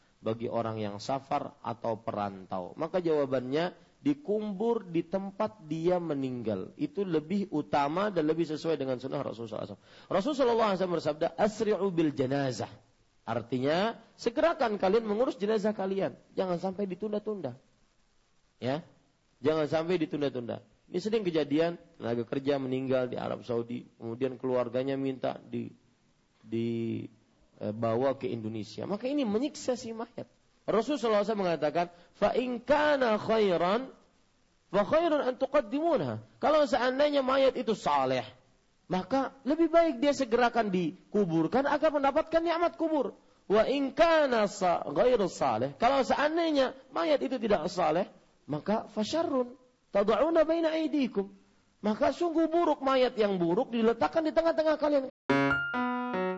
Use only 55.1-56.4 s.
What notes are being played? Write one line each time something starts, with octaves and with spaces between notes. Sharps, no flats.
C#3
F6
B3
F#3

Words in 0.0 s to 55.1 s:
bagi orang yang safar atau perantau? Maka jawabannya dikubur di tempat dia meninggal. Itu lebih utama dan lebih sesuai dengan sunnah Rasulullah SAW. Rasulullah SAW bersabda, Asri'u bil janazah. Artinya, segerakan kalian mengurus jenazah kalian. Jangan sampai ditunda-tunda. Ya, jangan sampai ditunda-tunda. Ini sering kejadian tenaga kerja meninggal di Arab Saudi, kemudian keluarganya minta di dibawa ke Indonesia. Maka ini menyiksa si mayat. Rasulullah SAW mengatakan, fa in kana khairan fa khairun an tuqaddimunha. Kalau seandainya mayat itu saleh, maka lebih baik dia segerakan dikuburkan agar mendapatkan nikmat kubur. Wa in kana ghairu saleh, kalau seandainya mayat itu tidak saleh, maka fasyarrun tad'una baina aydikum. Maka sungguh buruk mayat yang buruk diletakkan di tengah-tengah kalian.